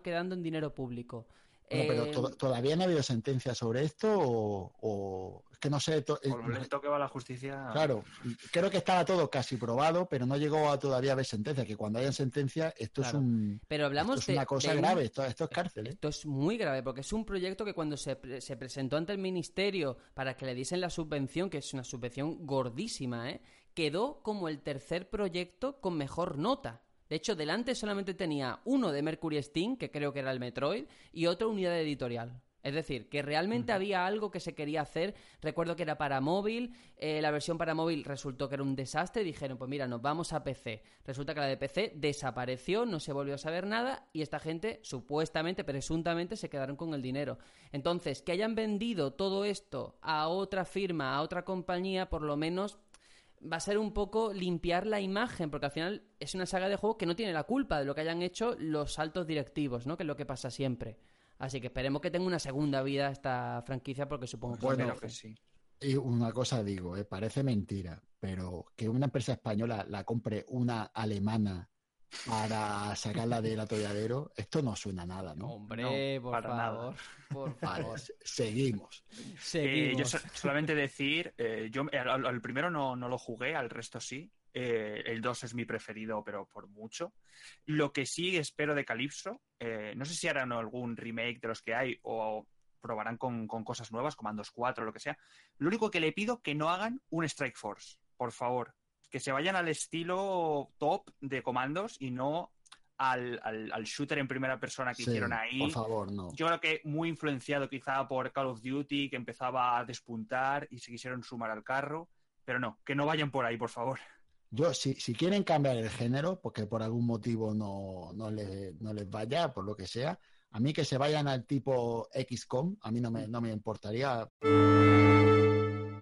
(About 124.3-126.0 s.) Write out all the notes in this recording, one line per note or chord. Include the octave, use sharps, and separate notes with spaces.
G#2 D4 A4